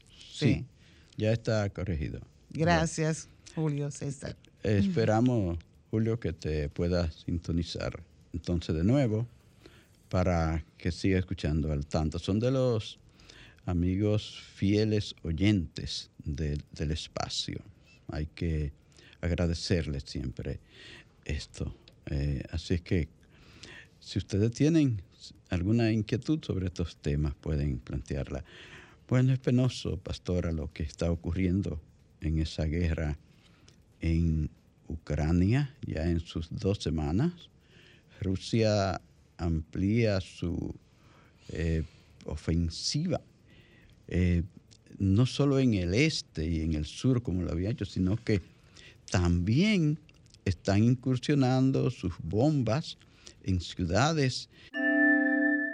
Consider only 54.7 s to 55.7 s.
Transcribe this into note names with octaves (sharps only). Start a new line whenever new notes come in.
C4 D4 E5 A6